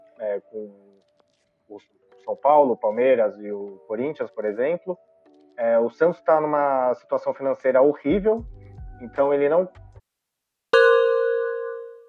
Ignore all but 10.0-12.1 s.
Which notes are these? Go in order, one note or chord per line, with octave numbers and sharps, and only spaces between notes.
A#4 C5 C6 D6 F#6 G#6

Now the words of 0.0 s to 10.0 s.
é, com o São Paulo, Palmeiras e o Corinthians, por exemplo. É, o Santos está numa situação financeira horrível, então ele não